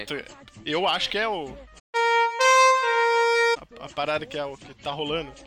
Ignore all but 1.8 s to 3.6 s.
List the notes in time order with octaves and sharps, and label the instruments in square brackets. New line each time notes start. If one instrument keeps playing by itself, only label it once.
[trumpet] A#4
C5
A#4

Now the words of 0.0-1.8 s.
que. tu- Eu acho que é o,